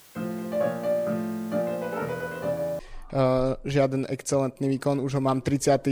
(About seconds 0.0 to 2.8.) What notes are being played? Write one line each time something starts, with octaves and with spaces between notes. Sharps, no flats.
A2 F3 C5
C5
D5
A#2 F3 C#5
D5
A2 F3
A#2 F3 D5
C5
B4
A4
E2 B2 A#4
B4
B4
C5
E2 C#3 E3 D5
D5